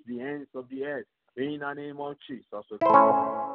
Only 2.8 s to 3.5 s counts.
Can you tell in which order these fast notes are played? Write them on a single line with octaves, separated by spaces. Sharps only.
E4 C5 A3 C#4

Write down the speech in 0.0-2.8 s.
the ends of the earth in the name of Jesus, oh